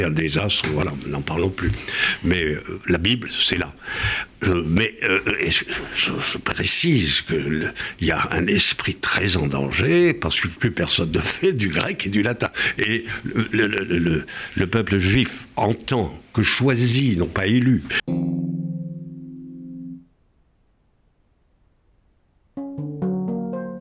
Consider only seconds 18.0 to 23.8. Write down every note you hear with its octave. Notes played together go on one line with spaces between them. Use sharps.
D#3 F3 C4
C#4
D3
F#3
A#3
C5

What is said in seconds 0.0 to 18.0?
un désastre, voilà, n'en parlons plus. Mais euh, la Bible, c'est là. mais euh, je, précise qu'il y a un esprit très en danger, parce que plus personne ne fait du grec et du latin. Et le, le, le peuple juif entend que choisi, non pas élu,